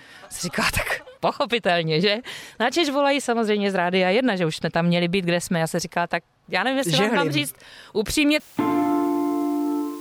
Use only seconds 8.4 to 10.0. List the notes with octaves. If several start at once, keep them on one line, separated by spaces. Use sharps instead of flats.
D4 F4 A4 F5